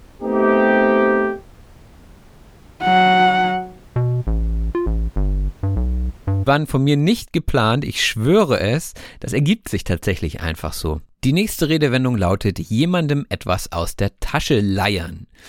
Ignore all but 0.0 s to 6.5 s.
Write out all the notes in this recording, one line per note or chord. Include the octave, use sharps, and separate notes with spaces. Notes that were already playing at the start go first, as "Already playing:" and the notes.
A3 B3 C4 D#4 G4
F#3 F#5
B2
A1
F4
A1
G1
G2
B1
G2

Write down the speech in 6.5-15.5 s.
waren von mir nicht geplant. Ich schwöre es. Das ergibt sich tatsächlich einfach so. Die nächste Redewendung lautet jemandem etwas aus der Tasche leiern.